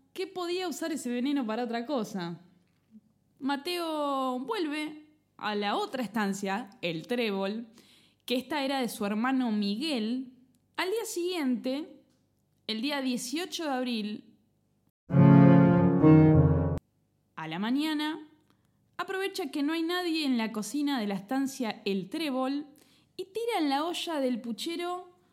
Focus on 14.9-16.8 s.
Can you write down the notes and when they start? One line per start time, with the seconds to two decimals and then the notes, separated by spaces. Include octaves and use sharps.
15.11 A2 C#3 F3
15.71 F#2 C#3
16.01 D#3
16.31 F2 C#3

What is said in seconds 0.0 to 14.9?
que podía usar ese veneno para otra cosa. Mateo vuelve a la otra estancia, el trébol, que esta era de su hermano Miguel. Al día siguiente, el día 18 de abril,